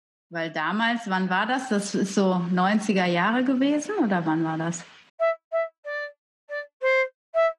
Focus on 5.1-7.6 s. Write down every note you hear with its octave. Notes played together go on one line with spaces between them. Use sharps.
E5
E5
D5
D5
C5
E5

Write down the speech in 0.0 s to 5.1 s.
Weil damals, wann war das? Das ist so 90er Jahre gewesen oder wann war das?